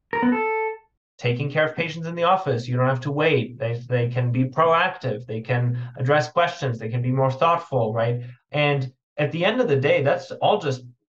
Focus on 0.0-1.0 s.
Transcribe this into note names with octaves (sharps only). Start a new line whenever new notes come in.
A#4
B3
A4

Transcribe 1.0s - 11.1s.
taking care of patients in the office. You don't have to wait. They, they can be proactive. They can address questions. They can be more thoughtful, right? And at the end of the day, that's all just